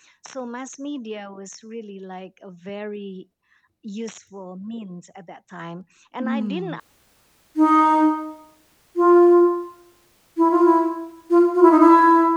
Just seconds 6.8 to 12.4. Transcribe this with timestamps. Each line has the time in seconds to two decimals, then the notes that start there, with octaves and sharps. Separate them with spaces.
7.57 D#4
8.96 F4
10.37 E4
10.51 F4
10.65 E4
11.30 F4
11.55 F4
11.63 E4
11.71 D#4
11.80 E4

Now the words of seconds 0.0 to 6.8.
So mass media was really like a very useful means at that time, and I didn't Mm.